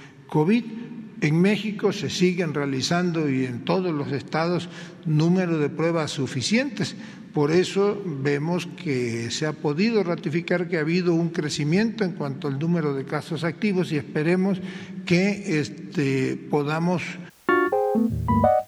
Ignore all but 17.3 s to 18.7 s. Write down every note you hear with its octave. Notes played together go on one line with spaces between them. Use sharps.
D4 F4 F#4 C#6 F6 A6
G#4 C5 G5
A3 B3
D#2 A2
D2 G2 A3 A#3 B5
D5 D#5 F#5